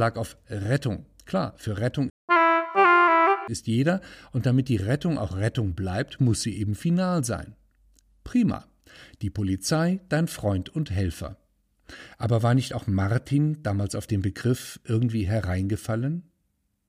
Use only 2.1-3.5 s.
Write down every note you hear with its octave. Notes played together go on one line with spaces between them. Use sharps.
F4
E4
G4
F4
E4
G4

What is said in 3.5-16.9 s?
ist jeder, und damit die Rettung auch Rettung bleibt, muss sie eben final sein. Prima. Die Polizei, dein Freund und Helfer. Aber war nicht auch Martin damals auf den Begriff irgendwie hereingefallen?